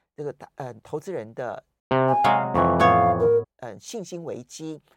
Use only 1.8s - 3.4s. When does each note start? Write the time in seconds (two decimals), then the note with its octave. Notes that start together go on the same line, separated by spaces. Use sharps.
1.91 C3
2.08 G#5
2.24 C3 F#3 G#3 F5
2.54 F2 E3 C#6
2.80 A2 B3 C#5 F5
3.19 A#4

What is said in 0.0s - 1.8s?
这个呃投资人的